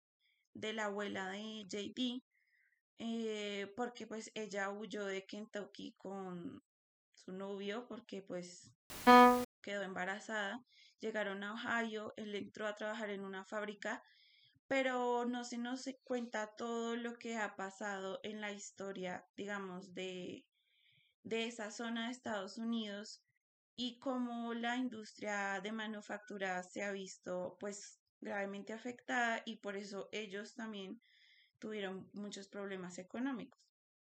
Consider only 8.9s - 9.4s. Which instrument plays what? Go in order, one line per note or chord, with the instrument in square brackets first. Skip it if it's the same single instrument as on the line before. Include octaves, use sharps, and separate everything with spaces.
[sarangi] B3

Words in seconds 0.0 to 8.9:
de la abuela de JP, eh, porque pues ella huyó de Kentucky con su novio porque pues